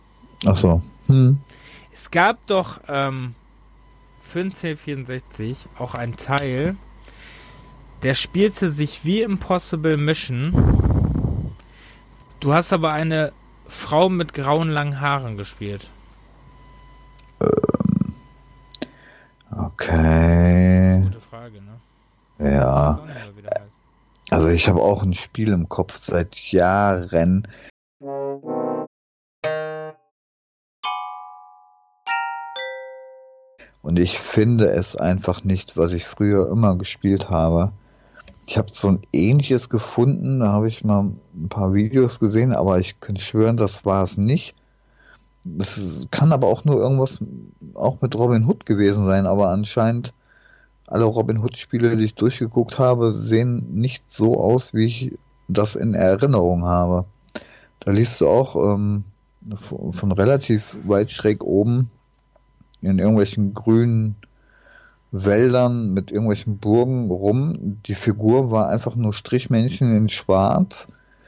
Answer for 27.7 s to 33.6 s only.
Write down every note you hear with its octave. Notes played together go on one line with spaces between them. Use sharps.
C#3
B2 D#3 A3 B3 C4
D#3
F#5 G#5 B5 C6 D6
G5 A#5 F6 A#6 D7 E7
C5 B6